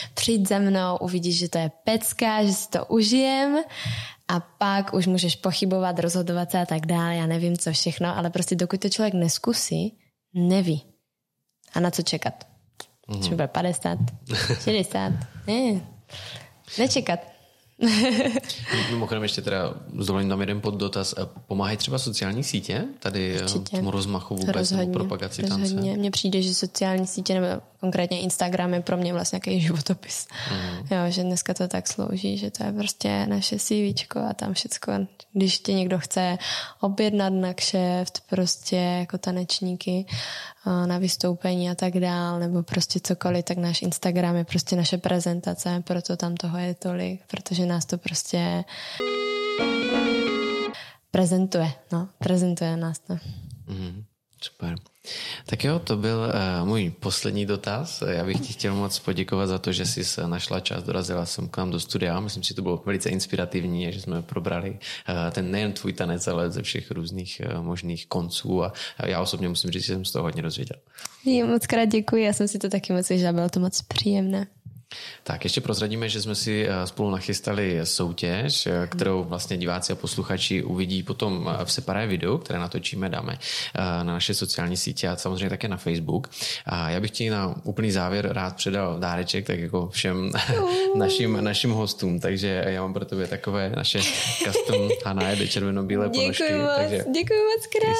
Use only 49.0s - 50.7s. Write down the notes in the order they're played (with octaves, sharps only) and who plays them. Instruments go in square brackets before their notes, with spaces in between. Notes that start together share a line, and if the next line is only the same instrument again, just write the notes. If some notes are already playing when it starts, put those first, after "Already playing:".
Already playing: [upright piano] B3 [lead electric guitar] G#4
[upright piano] A#3 C#4 [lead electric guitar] A#4
[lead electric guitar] B4
[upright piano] B3
A#3 C#4
[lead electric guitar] A#4
G#4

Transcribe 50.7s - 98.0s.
prezentuje, no, prezentuje nás to. Mm. Super. Tak jo, to byl uh, můj poslední dotaz. Já bych ti chtěl moc poděkovat za to, že jsi našla čas, dorazila jsem k nám do studia. Myslím si, že to bylo velice inspirativní, že jsme probrali uh, ten nejen tvůj tanec, ale ze všech různých uh, možných konců a já osobně musím říct, že jsem z toho hodně dozvěděl. Já moc krát děkuji, já jsem si to taky moc vyžila, bylo to moc příjemné. Tak ještě prozradíme, že jsme si eh, spolu nachystali soutěž, eh, kterou vlastně diváci a posluchači uvidí potom eh, v separé videu, které natočíme, dáme na naše sociální sítě a samozřejmě také na Facebook. A já bych ti na úplný závěr rád předal dáreček, tak jako všem našim, našim hostům. Takže já mám pro tebe takové naše custom Hanaje červeno-bílé ponožky. Děkuji moc, takže děkuji moc krát.